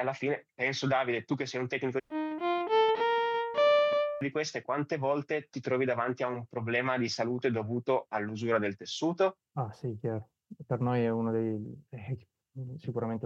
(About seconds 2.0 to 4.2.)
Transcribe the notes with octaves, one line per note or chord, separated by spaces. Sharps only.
D#4
F4
A4
A#4
D5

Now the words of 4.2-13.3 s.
di queste, quante volte ti trovi davanti a un problema di salute dovuto all'usura del tessuto? Ah sì, chiaro. Per noi è uno dei, è sicuramente